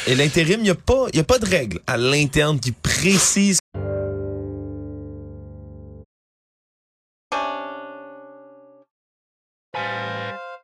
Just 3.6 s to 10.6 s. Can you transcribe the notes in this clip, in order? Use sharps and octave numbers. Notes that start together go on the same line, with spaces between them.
D2 G2 F5
C3 C#4 D4
G3 B4 C5 F5 G#5 A5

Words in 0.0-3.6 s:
Et l'intérim, il n'y a pas, y a pas de règle à l'interne qui précise